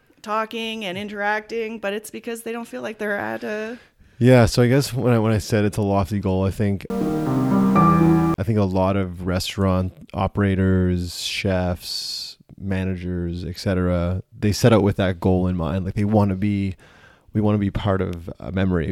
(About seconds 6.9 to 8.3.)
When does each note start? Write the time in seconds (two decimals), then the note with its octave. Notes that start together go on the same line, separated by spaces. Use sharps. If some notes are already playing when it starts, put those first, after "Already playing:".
Already playing: G3 A#3
7.01 D#3
7.26 C3
7.51 G3
7.75 E2 D6
8.01 E3